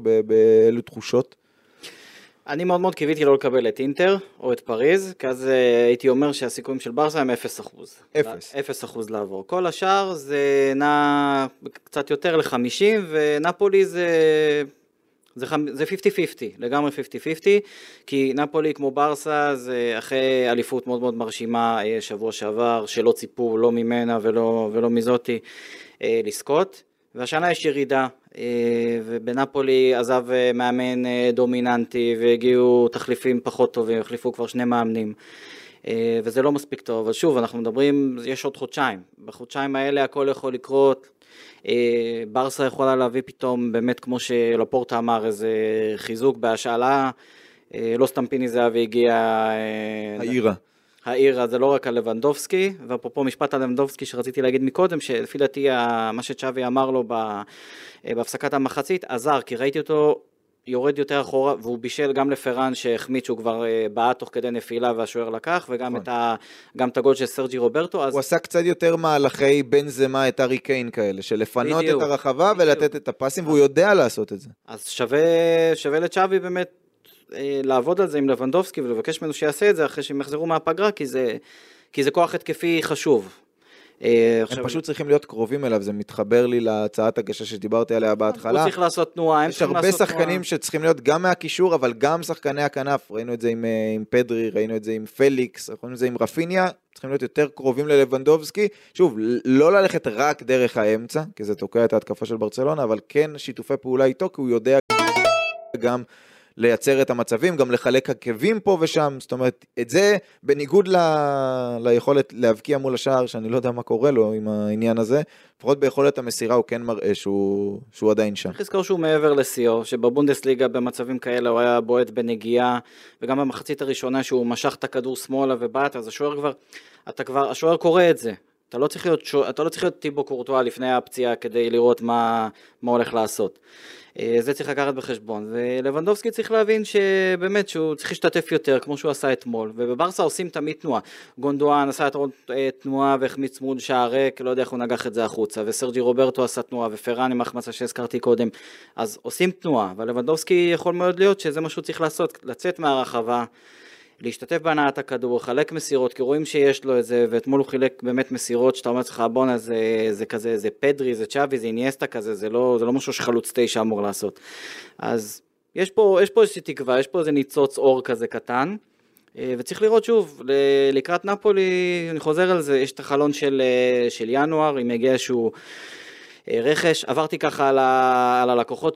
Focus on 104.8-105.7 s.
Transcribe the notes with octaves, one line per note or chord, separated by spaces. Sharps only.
A4
E4
A#4
F#4
E5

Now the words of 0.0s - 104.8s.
באילו תחושות? אני מאוד מאוד קיוויתי לא לקבל את אינטר או את פריז, כי אז אה, הייתי אומר שהסיכויים של ברסה הם 0 אחוז. אפס. 0 אחוז לעבור. כל השאר זה נע קצת יותר ל-50, ונפולי זה... זה חמ- זה 50-50, לגמרי 50-50, כי נפולי כמו ברסה זה אחרי אליפות מאוד מאוד מרשימה אה, שבוע שעבר, שלא ציפו לא ממנה ולא, ולא מזאתי אה, לזכות, והשנה יש ירידה, ובנפולי עזב אה, מאמן אה, דומיננטי והגיעו תחליפים פחות טובים, החליפו כבר שני מאמנים. אה, וזה לא מספיק טוב, אבל שוב, אנחנו מדברים, יש עוד חודשיים, בחודשיים האלה הכל יכול לקרות, אה, ברסה יכולה להביא פתאום, באמת כמו שלפורטה אמר, איזה חיזוק בהשאלה, אה, לא סתם פיני זהבי הגיע... אה, העירה. העיר זה לא רק על לבנדובסקי, ואפרופו משפט על לבנדובסקי שרציתי להגיד מקודם, שלפי דעתי מה שצ'אבי אמר לו אה, בהפסקת המחצית עזר, כי ראיתי אותו יורד יותר אחורה, והוא בישל גם לפרן שהחמיץ שהוא כבר אה, בעט תוך כדי נפילה והשוער לקח, וגם נכון. את, ה, גם את הגול של סרג'י רוברטו, אז הוא עשה קצת יותר מהלכי בן זמה את ארי קיין כאלה, של לפנות בדיוק, את הרחבה בדיוק. ולתת את הפסים, והוא יודע לעשות את זה. אז שווה, שווה לצ'אבי באמת אה, לעבוד על זה עם לבנדובסקי ולבקש ממנו שיעשה את זה אחרי שהם יחזרו מהפגרה, כי זה, כי זה כוח התקפי חשוב. אה, עכשיו, הם פשוט צריכים להיות קרובים אליו, זה מתחבר לי להצעת הגשה שדיברתי עליה הוא בהתחלה. צריך לעשות תנועה, הם יש צריכים הרבה לעשות שחקנים תנועה. שצריכים להיות גם מהקישור, אבל גם שחקני הכנף, ראינו את זה עם, אה, עם פדרי, ראינו את זה עם פליקס, ראינו את זה עם רפיניה, צריכים להיות יותר קרובים ללבנדובסקי. שוב, לא ללכת רק דרך האמצע, כי זה תוקע את ההתקפה של ברצלונה, אבל כן שיתופי פעולה איתו, כי הוא יודע